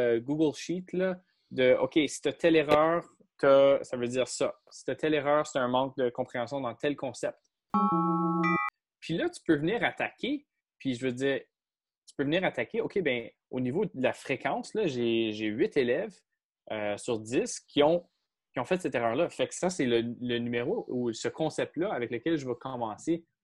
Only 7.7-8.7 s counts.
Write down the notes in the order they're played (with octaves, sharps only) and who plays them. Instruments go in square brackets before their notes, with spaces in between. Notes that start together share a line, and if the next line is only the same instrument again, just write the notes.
[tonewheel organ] G3 G#3 [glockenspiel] G#5 C#6 E6
[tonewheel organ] F3 E4
[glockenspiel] D#6 B6 D7